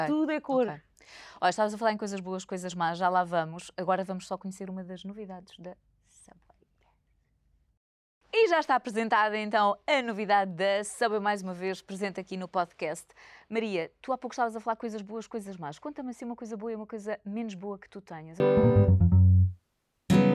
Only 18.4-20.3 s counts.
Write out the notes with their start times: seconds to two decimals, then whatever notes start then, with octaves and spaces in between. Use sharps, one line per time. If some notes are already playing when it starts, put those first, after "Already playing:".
Already playing: D3 G3 B3 D4
18.57 A3
18.63 A#2 A#3
18.76 G#2 G#3
18.88 F#2 F#3
19.00 F2 F3
19.12 F#2 F#3
20.10 C#3 F#3 G3 B3 D#4